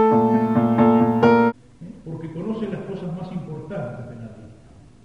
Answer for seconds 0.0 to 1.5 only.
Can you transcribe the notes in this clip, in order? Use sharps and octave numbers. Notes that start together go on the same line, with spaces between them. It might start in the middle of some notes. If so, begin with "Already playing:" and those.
Already playing: A3 A4
A#2
A3
A#2
A#2 A4
A#2
A#2 A#4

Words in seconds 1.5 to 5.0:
¿eh? porque conocen las cosas más importantes de la vida.